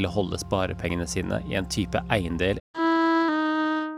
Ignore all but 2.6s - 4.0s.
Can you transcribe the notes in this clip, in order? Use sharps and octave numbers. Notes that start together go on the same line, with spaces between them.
E4
D#4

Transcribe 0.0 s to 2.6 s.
å holde sparepengene sine i en type eiendel